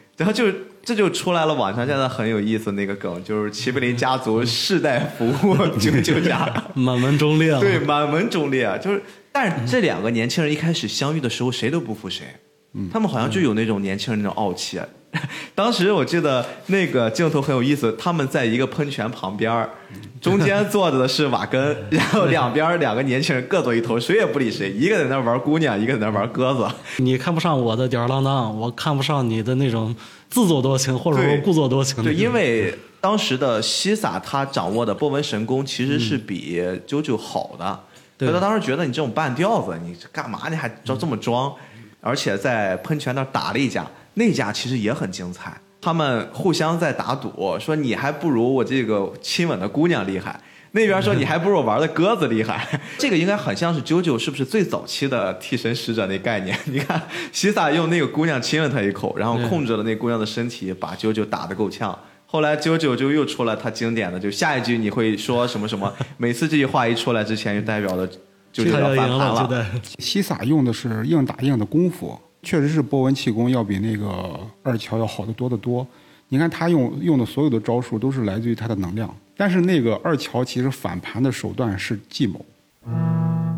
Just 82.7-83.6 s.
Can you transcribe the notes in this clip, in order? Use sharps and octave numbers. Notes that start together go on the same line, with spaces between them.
A#2 E3